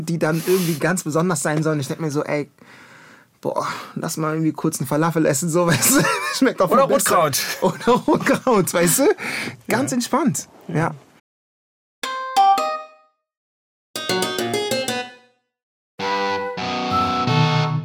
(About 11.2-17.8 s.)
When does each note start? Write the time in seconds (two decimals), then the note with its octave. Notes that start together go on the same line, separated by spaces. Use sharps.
12.03 C5
12.36 G4
12.58 D#5
13.96 D#4
14.09 F#3
14.22 D#4
14.38 A#2
14.54 G#4
14.71 C4
14.88 B3
16.00 G2 B4
16.57 F#2 B2
16.91 E2 G2 E6
17.27 B2 D#3 D#4 F#4 A4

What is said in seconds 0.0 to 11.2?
die dann irgendwie ganz besonders sein sollen. Ich denke mir so, ey, boah, lass mal irgendwie kurz einen Falafel essen, so, weißt du, schmeckt doch Oder Rotkraut. Oder Rotkraut, weißt du? Ganz ja. entspannt, ja.